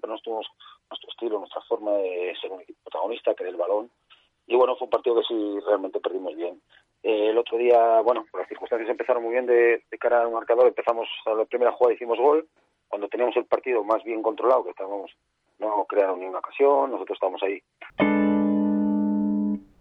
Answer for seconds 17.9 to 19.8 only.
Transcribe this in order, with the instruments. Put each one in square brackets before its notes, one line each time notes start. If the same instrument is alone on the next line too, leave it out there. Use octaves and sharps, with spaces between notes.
[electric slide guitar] G#3 D4 A4 B4 D5 D#5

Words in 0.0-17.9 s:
pero no estuvimos nuestro estilo, nuestra forma de ser un equipo protagonista, que del balón. Y bueno, fue un partido que sí realmente perdimos bien. Eh, el otro día, bueno, pues las circunstancias empezaron muy bien de, de cara al marcador, empezamos a la primera jugada hicimos gol, cuando teníamos el partido más bien controlado, que estábamos, no crearon ni una ocasión, nosotros estábamos ahí